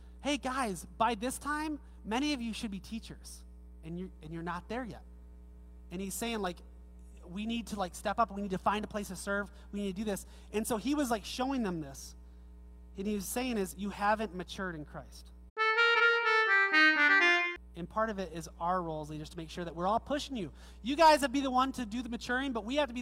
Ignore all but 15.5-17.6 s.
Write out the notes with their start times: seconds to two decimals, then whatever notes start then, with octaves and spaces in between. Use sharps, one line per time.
15.59 A4
15.77 A#4
15.96 A4
16.01 A#4
16.25 A4
16.49 G4
16.73 D#4
16.97 D4
17.09 G4
17.21 F4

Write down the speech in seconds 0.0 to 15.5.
"Hey guys, by this time many of you should be teachers, and you and you're not there yet." And he's saying like we need to like step up, we need to find a place to serve, we need to do this. And so he was like showing them this. And he was saying is you haven't matured in Christ.